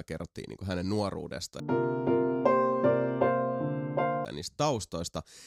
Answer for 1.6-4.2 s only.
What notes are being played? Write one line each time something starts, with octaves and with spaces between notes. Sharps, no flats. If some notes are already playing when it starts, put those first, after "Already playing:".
Already playing: D3 A#3
C3 F4 A#4
C3 F4 A#4
A#3 G4 C5
C3 A#4 D5
A#3 C5 F5
D3
A#3 C5 F5